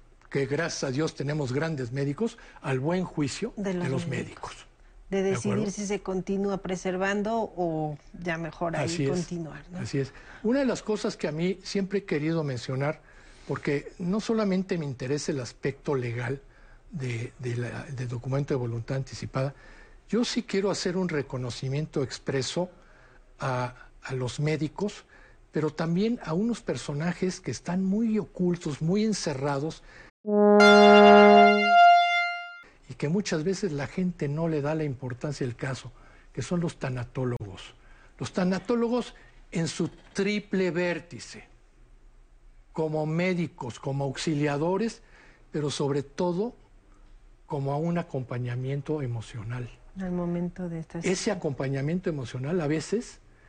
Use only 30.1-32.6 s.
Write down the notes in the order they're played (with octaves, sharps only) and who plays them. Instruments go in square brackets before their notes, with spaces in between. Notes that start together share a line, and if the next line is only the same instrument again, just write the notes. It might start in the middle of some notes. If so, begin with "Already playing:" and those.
[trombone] G#3
[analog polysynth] F5